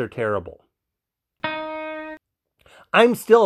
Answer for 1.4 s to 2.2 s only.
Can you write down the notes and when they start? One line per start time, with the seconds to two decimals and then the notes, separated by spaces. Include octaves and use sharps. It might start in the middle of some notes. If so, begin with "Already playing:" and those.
1.44 D#4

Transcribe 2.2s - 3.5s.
I'm still